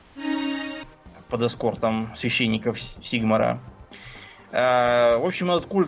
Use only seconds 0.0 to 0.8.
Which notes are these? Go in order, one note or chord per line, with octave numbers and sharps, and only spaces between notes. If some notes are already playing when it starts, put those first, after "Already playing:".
C#4 D#4 A#5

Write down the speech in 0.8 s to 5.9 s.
под эскортом священников Сигмара. Э, В общем, этот культ